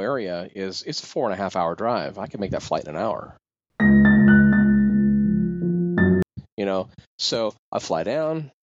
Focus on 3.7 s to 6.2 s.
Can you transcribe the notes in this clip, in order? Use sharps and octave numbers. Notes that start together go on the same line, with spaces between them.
C#2 A#6
A6
C#2
F#6
C#2 A6
C#2
F3
F3
F#2 A6